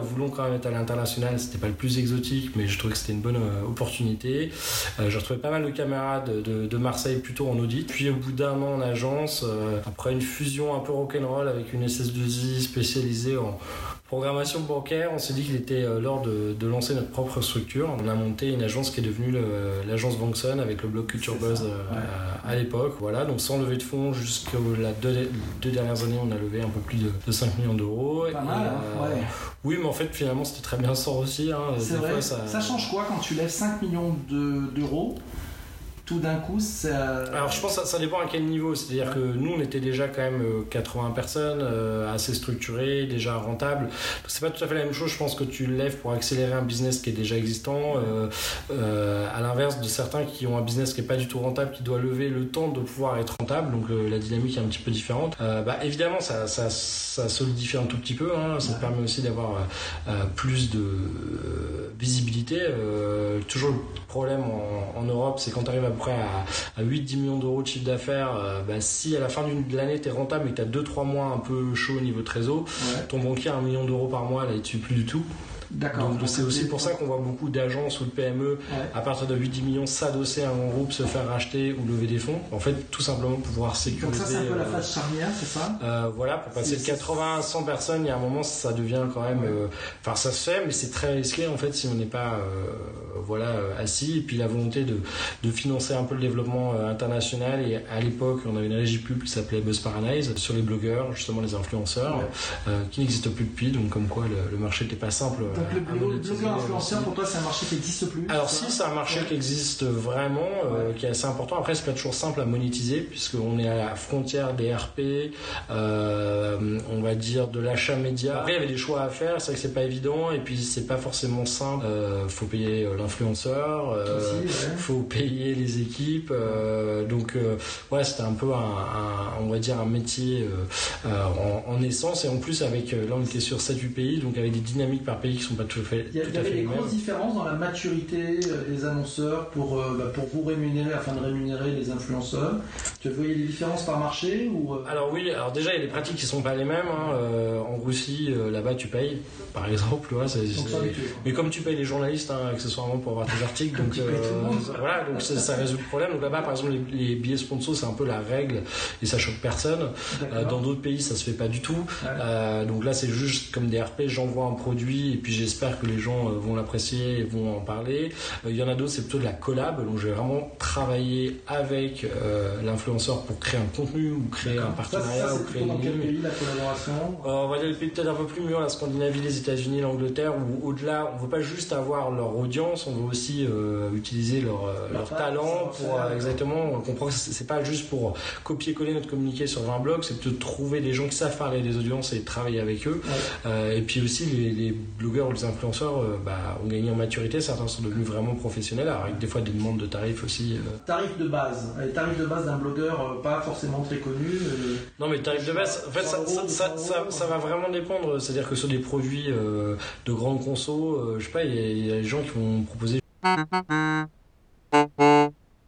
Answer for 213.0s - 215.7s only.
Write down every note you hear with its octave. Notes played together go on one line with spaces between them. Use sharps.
F#3
D#3
F#3
D#3
D3
D3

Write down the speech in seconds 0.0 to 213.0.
voulant quand même être à l'international c'était pas le plus exotique mais je trouvais que c'était une bonne opportunité. Euh, j'ai retrouvé pas mal de camarades de, Marseille plutôt en audit. Puis au bout d'un an en agence, euh, après une fusion un peu rock'n'roll avec une SS2I spécialisée en programmation bancaire, on s'est dit qu'il était euh, l'heure de, lancer notre propre structure. On a monté une agence qui est devenue l'agence Vanxon avec le blog Culture Buzz à, l'époque. Voilà, donc sans lever de fonds jusqu'aux deux, deux, dernières années, on a levé un peu plus de, 5 millions d'euros. Pas mal, ouais. Oui, mais en fait, finalement, c'était très bien sans aussi. Hein. C'est vrai. ça... change quoi quand tu lèves 5 millions d'euros tout d'un coup, ça. Alors, je pense que ça, dépend à quel niveau. C'est-à-dire que nous, on était déjà quand même 80 euh, personnes, euh, assez structurées, déjà rentables. C'est pas tout à fait la même chose. Je pense que tu lèves pour accélérer un business qui est déjà existant, euh, à l'inverse de certains qui ont un business qui est pas du tout rentable, qui doit lever le temps de pouvoir être rentable. Donc, la dynamique est un petit peu différente. bah, évidemment, ça, ça, ça, solidifie un tout petit peu. Hein. Ça permet aussi d'avoir plus de visibilité. toujours le problème en, en Europe, c'est quand tu arrives à près à, 8-10 millions d'euros de chiffre d'affaires, euh, bah, si à la fin de l'année tu es rentable et que tu as 2-3 mois un peu chaud au niveau de trésor, ton banquier a un million d'euros par mois, là il ne plus du tout. D'accord. Donc c'est aussi pour ça qu'on voit beaucoup d'agences ou de PME à partir de 8-10 millions s'adosser à un groupe, se faire racheter ou lever des fonds. En fait, tout simplement pouvoir sécuriser. Donc ça c'est un peu la euh, phase charnière, c'est ça? euh, Voilà, pour passer de 80 à 100 personnes, il y a un moment ça devient quand même. Euh, enfin, ça se fait, mais c'est très risqué en fait si on n'est pas voilà assis. Et puis la volonté de, de financer un peu le développement international. Et à l'époque, on avait une régie pub qui s'appelait Buzz Paradise sur les blogueurs, justement les influenceurs, qui n'existent plus depuis. Donc comme quoi le, le marché n'était pas simple donc le blogueur influenceur, pour toi, c'est un marché qui n'existe plus Alors si, c'est un marché qui existe vraiment, euh, qui est assez important. Après, c'est pas toujours simple à monétiser, puisqu'on est à la frontière des RP, euh, on va dire de l'achat média. Après, il y avait des choix à faire, c'est vrai que c'est pas évident, et puis c'est pas forcément simple. Euh, faut payer euh, l'influenceur, euh, faut payer les équipes. donc, ouais, c'était un peu un, on va dire un métier en, en, essence, et en plus avec, là on était sur 7-8 pays, donc avec des dynamiques par pays qui sont pas tout à fait, Il y, a- y à avait des grosses différences dans la maturité euh, des annonceurs pour, euh, bah, pour vous rémunérer, afin de rémunérer les influenceurs. Tu voyais des différences par marché ou euh, Alors oui, alors déjà il y a des pratiques qui sont pas les mêmes. hein. Euh, en Russie, là-bas tu payes, par exemple. ouais, ça mais comme tu payes les journalistes hein, accessoirement pour avoir tes articles, donc voilà, donc ça, résout le problème. Donc là-bas, par exemple, les, les billets sponsors, c'est un peu la règle et ça choque personne. Dans d'autres pays, ça se fait pas du tout. Donc là, c'est juste comme des RP. J'envoie un produit et puis j'espère que les gens euh, vont l'apprécier et vont en parler. Euh, Il y en a d'autres, c'est plutôt de la collab. Donc je vais vraiment travailler avec euh, l'influenceur pour créer un contenu ou créer un Ça, partenariat ça, ou c'est créer plutôt dans une quel pays la collaboration? On va dire les pays peut-être un peu plus mûrs, la Scandinavie, les États-Unis, l'Angleterre, où au-delà, on veut pas juste avoir leur audience, on veut aussi euh, utiliser leur, Leur leur talent, pour euh, exactement. On comprend que c'est pas juste pour copier-coller notre communiqué sur un blog, c'est de trouver des gens qui savent parler des audiences et travailler avec eux. Ouais. Euh, et puis aussi les, les blogueurs les influenceurs euh, bah, ont gagné en maturité, certains sont devenus vraiment professionnels, avec des fois des demandes de tarifs aussi. euh, Tarif de base. Les tarifs de base d'un blogueur euh, pas forcément très connu. euh, Non mais le tarif de base, en fait, ça, 100 euros, ça, ça, 200 ça- euros. ça va vraiment dépendre. C'est-à-dire que sur des produits de grande conso, je sais pas, il y, a- il y a des gens qui vont proposer